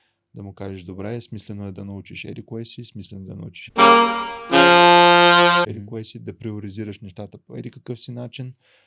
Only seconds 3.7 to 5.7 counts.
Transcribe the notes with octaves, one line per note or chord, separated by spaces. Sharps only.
C#3 G3 A#3
C#3 F3